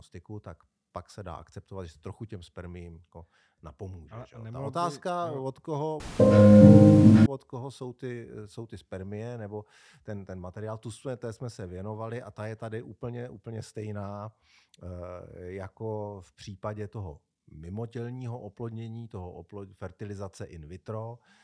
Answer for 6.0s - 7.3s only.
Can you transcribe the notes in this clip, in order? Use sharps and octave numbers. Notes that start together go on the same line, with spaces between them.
G#2 C5
D#3
A2